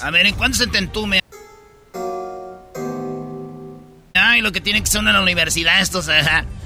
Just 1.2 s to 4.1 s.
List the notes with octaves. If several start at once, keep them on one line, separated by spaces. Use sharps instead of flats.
G#4 A4
F#3 A#3 D#4 F4
A1 D#2 B3 C5 D#5 C#6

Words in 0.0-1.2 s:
A ver, ¿en cuánto se te entume?